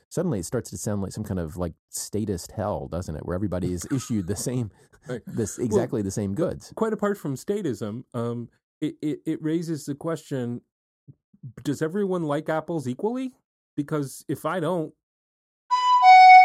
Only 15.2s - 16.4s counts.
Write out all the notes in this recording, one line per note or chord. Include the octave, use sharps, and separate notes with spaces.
B5
F#5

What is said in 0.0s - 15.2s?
suddenly it starts to sound like some kind of like statist hell, doesn't it? Where everybody is issued the same, Right. this exactly the same goods. Quite apart from statism, um, it, it, it raises the question does everyone like apples equally? Because if I don't,